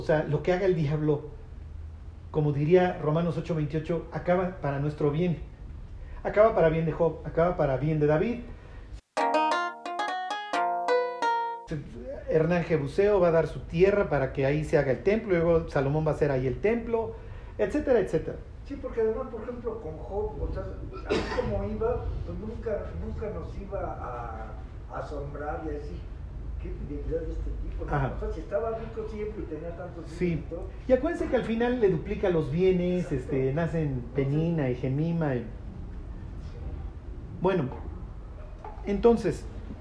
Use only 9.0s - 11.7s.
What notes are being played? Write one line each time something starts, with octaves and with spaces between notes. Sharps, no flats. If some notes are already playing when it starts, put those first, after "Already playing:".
D#3 A#3 C#4
D#4
F4
F4
G#4
F#4
G#4
F3 A#3 F4
B4
A#4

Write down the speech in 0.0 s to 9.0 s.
O sea, lo que haga el diablo, como diría Romanos 8:28, acaba para nuestro bien. Acaba para bien de Job, acaba para bien de David.